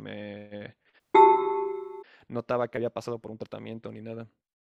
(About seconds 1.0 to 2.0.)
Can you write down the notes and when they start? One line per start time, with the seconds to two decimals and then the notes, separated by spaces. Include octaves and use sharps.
1.14 F#4 G4 A5 E6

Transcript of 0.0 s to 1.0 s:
me